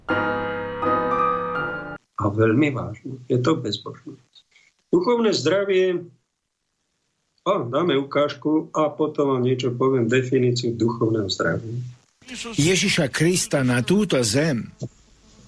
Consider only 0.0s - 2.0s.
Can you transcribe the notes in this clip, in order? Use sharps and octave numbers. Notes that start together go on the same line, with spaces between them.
G#2 F3 B3 D#4 F6
G#2 F3 B3 D#4 D#6
D6
D#6
D2 D3 F3 F6